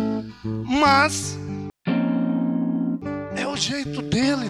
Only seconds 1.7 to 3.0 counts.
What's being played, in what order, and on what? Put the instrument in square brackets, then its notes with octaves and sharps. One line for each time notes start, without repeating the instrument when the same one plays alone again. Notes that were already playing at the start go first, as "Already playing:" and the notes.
[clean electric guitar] F3 G3 A#3 C4 C#4 D#4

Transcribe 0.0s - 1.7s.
Mas